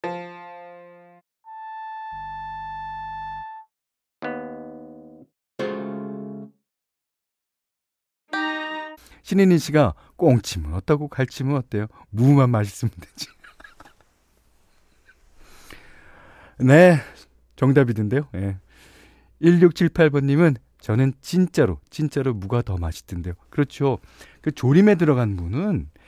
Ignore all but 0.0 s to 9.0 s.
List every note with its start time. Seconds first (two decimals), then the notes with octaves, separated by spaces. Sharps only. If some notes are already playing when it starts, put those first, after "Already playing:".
0.04 F3
1.47 A5
2.12 G1
4.22 D#2 B3
5.59 C#3 G#3 A3 F4 F#4 C5
8.33 D#4 G4 A#5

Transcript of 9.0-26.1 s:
신인희 씨가 꽁치면 어떻고 갈치면 어때요? 무만 맛있으면 되지. 네, 정답이던데요. 예. 1678번님은 저는 진짜로, 진짜로 무가 더 맛있던데요. 그렇죠. 그 조림에 들어간 무는